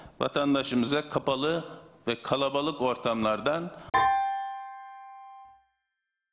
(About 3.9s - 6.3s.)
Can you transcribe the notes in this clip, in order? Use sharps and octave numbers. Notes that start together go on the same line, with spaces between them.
G5 C6 A6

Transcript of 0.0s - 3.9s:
vatandaşımıza kapalı ve kalabalık ortamlardan